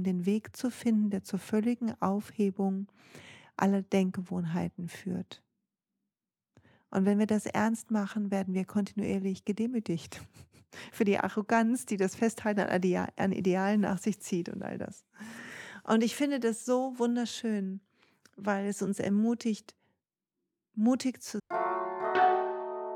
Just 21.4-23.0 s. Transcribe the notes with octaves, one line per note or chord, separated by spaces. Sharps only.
F#3 A3 F4
F#3 A3 D#5
F#4 G4 A4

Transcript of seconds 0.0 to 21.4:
den Weg zu finden, der zur völligen Aufhebung aller Denkgewohnheiten führt. Und wenn wir das ernst machen, werden wir kontinuierlich gedemütigt für die Arroganz, die das Festhalten an Idealen nach sich zieht und all das. Und ich finde das so wunderschön, weil es uns ermutigt, mutig zu